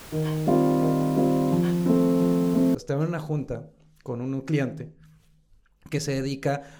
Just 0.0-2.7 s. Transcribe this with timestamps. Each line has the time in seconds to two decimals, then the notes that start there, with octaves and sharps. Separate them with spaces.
0.12 D#3
0.47 G3 C4 F4
0.82 D#3
1.16 G3 C4 F4
1.52 F3
1.86 A3 C4
2.20 F3
2.54 A3 C4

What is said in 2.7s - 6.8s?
Estaba en una junta con un cliente que se dedica